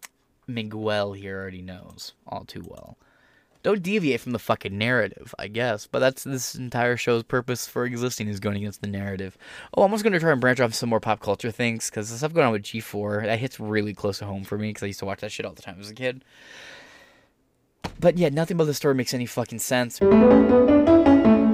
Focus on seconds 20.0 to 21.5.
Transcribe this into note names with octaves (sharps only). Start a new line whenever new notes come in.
G3
A3
B3
C#4
B3
D4
E4
C#4
A3